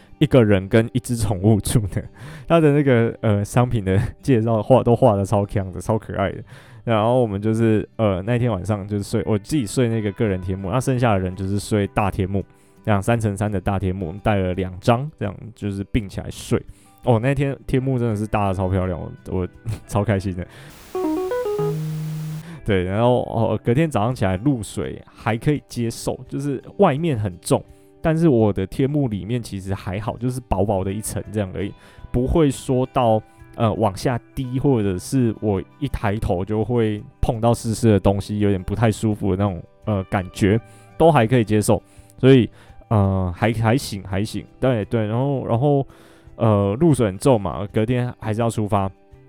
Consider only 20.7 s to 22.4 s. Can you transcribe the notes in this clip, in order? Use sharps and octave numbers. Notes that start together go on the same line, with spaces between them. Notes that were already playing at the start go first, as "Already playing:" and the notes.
F#4
D#4
F#4
B4
G#4
D#3 G#4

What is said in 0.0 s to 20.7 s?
一个人跟一只宠物住的，它的那个呃商品的介绍画都画的超强的，超可爱的。然后我们就是呃那天晚上就是睡我自己睡那个个人天幕，那剩下的人就是睡大天幕。这样三乘三的大天幕，我们带了两张，这样就是并起来睡。哦，那天天幕真的是搭的超漂亮，我，我超开心的。